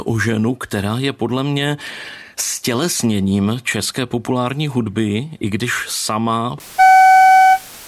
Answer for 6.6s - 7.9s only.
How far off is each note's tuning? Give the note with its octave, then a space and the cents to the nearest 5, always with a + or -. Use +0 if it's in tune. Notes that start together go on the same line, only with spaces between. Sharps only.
F#5 +35